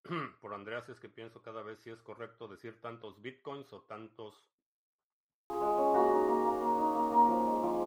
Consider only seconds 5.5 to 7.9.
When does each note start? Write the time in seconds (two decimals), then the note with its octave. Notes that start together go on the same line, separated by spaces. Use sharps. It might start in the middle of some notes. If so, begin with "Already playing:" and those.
Already playing: C#4 F4 G#4
5.61 G#3
5.77 C#4
5.94 A#3 F#4
6.11 D#4
6.28 A#3
6.44 A#3
6.61 A#3
6.78 D#4
6.95 A#3
7.11 A#3
7.28 F3
7.46 G#3
7.63 F3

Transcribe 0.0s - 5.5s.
Por Andreas es que pienso cada vez si es correcto decir tantos bitcoins o tantos